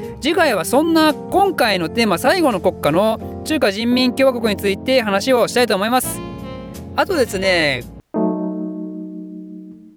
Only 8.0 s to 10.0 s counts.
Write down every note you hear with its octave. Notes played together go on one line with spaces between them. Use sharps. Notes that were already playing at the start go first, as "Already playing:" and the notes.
F#3 A3 D#4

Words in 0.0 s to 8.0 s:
次回はそんな今回のテーマ最後の国家の中華人民共和国について話をしたいと思います。あとですね